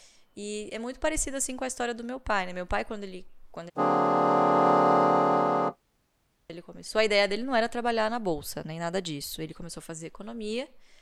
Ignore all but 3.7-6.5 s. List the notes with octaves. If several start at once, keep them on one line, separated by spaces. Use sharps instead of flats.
D3 F#3 A#3 C4 D4 G#4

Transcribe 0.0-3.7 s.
E é muito parecido assim com a história do meu pai, né? Meu pai, quando ele, quando